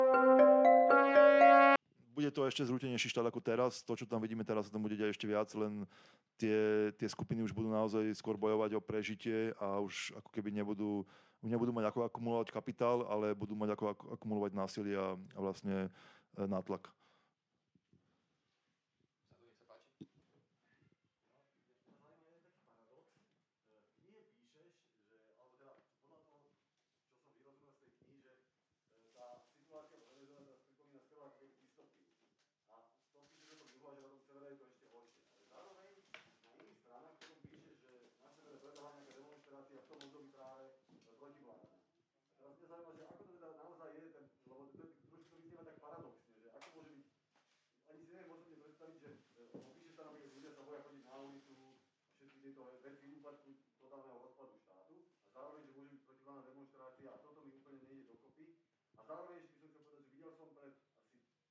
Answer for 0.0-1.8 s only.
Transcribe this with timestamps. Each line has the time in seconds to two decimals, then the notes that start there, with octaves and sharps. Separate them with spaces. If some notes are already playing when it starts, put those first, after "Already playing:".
Already playing: C4
0.14 B4
0.39 D5
0.65 F5
0.90 C#4 B4
1.15 D5
1.41 F5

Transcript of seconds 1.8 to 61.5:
Bude to ešte zrútenejší štát ako teraz. To, čo tam vidíme teraz, sa tam bude diať ešte viac, len tie, tie skupiny už budú naozaj skôr bojovať o prežitie a už ako keby nebudú, nebudú mať ako akumulovať kapitál, ale budú mať ako akumulovať násilie a, a vlastne e, nátlak. Demonstrácia a toto mi úplne nejde dokopy. A zároveň ešte by som chcel povedať, že videl som pred asi